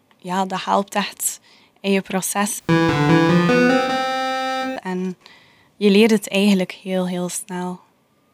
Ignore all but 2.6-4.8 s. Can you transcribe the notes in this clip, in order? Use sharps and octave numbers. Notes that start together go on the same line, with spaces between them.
E3
D3
E3
F3
B3
C4
C4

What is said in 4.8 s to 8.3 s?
En je leert het eigenlijk heel, heel snel.